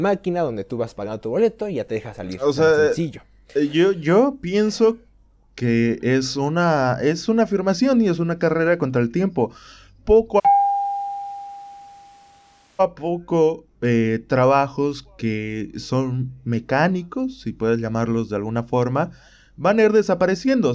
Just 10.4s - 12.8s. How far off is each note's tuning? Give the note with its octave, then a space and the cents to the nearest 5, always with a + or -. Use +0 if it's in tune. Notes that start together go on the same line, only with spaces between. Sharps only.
G5 +40